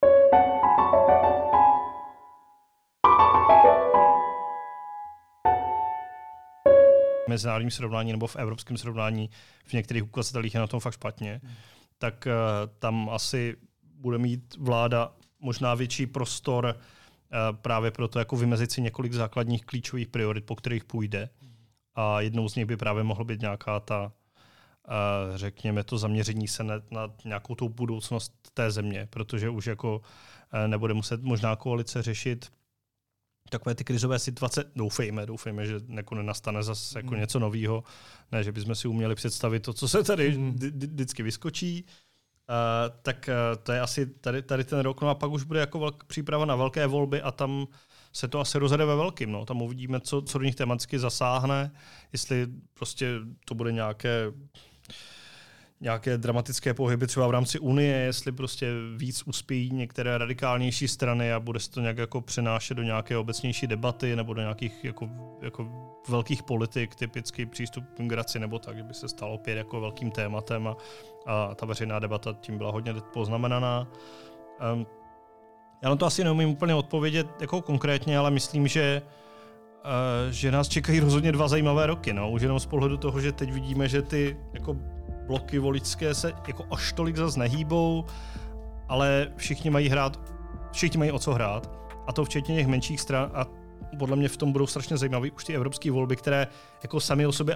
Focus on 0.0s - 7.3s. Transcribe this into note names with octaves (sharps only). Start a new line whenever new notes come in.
C#5
F#5 A5
G#5 B5
A5 C#6
C#5 E5
D5 F#5
F#5 A5
G#5 B5
B5 D6
A5 C#6
A5 C#6
E5 G#5
B4 D5
G#5 B5
F#5 A5
C#5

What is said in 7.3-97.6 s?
mezinárodním srovnání nebo v evropském srovnání v některých ukazatelích je na tom fakt špatně, hmm. Tak uh, tam asi bude mít vláda možná větší prostor uh, právě proto jako vymezit si několik základních klíčových priorit, po kterých půjde. A jednou z nich by právě mohla být nějaká ta, uh, řekněme, to zaměření se na, nějakou tou budoucnost té země, protože už jako nebude muset možná koalice řešit takové ty krizové situace, doufejme, doufejme, že jako nenastane zase jako mm. něco nového, ne, že bychom si uměli představit to, co se tady mm. vždycky vyskočí, uh, tak uh, to je asi tady, tady ten rok, no a pak už bude jako velk, příprava na velké volby a tam se to asi rozhede ve velkým, no. tam uvidíme, co, co do nich tematicky zasáhne, jestli prostě to bude nějaké nějaké dramatické pohyby třeba v rámci Unie, jestli prostě víc uspějí některé radikálnější strany a bude se to nějak jako přenášet do nějaké obecnější debaty nebo do nějakých jako, jako velkých politik, typický přístup k migraci nebo tak, že by se stalo opět jako velkým tématem a, a ta veřejná debata tím byla hodně poznamenaná. Um, já na to asi neumím úplně odpovědět jako konkrétně, ale myslím, že uh, že nás čekají rozhodně dva zajímavé roky. No. Už jenom z pohledu toho, že teď vidíme, že ty jako bloky voličské se jako až tolik zase nehýbou, ale všichni mají hrát, všichni mají o co hrát. A to včetně těch menších stran a podle mě v tom budou strašně zajímavé už ty evropské volby, které jako sami o sobě